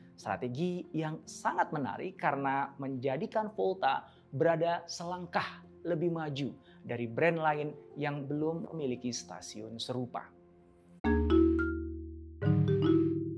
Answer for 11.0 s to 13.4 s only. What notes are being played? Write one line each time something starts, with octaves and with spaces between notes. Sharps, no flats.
D#2 A#3 D4 G#4 G#6
E4 F#4
F6
G#2 D3 D#3 F#3 D#4
G4
D#4 E4 F#4